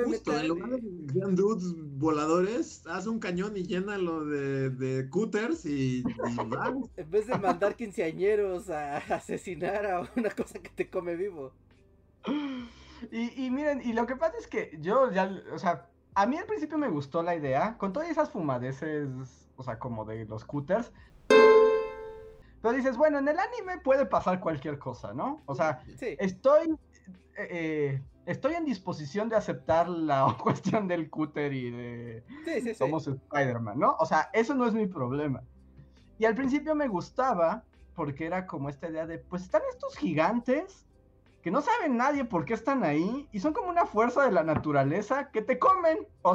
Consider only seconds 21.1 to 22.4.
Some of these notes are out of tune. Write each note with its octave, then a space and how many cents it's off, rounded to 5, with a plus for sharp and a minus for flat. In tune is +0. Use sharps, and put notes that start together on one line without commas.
A4 +0 C5 +0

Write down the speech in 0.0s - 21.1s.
Justo, metal. en lugar de dudes voladores, haz un cañón y llénalo de, de cutters y, y va. En vez de mandar quinceañeros a asesinar a una cosa que te come vivo. Y, y miren, y lo que pasa es que yo ya, o sea, a mí al principio me gustó la idea, con todas esas fumadeces, o sea, como de los cutters,